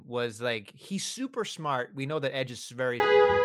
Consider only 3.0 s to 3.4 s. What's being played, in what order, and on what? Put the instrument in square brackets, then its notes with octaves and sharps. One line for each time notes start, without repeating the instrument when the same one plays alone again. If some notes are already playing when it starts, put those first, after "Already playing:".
Already playing: [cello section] G#4 B4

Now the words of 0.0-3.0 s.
was like he's super smart. We know that Edge is very